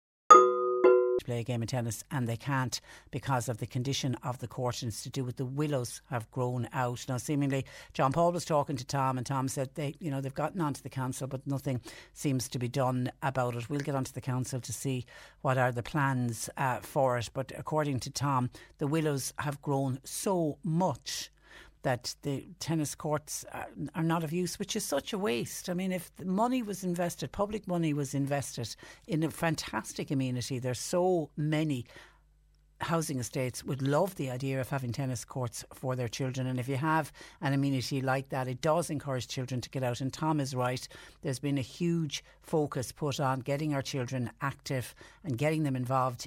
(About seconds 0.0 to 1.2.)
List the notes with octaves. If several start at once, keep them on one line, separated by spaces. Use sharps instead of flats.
F#4 B4 D#6
F#4 B4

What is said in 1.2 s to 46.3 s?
to play a game of tennis and they can't because of the condition of the court and it's to do with the willows have grown out. Now seemingly John Paul was talking to Tom and Tom said they you know they've gotten onto the council but nothing seems to be done about it. We'll get onto the council to see what are the plans uh, for it. But according to Tom, the willows have grown so much that the tennis courts are, are, not of use, which is such a waste. I mean, if money was invested, public money was invested in a fantastic amenity, there's so many housing estates would love the idea of having tennis courts for their children. And if you have an amenity like that, it does encourage children to get out. And Tom is right. There's been a huge focus put on getting our children active and getting them involved